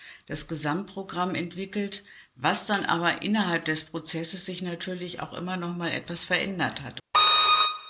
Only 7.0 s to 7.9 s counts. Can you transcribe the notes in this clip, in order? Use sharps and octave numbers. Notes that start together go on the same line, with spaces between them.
D#6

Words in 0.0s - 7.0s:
das Gesamtprogramm entwickelt, was dann aber innerhalb des Prozesses sich natürlich auch immer noch mal etwas verändert hat.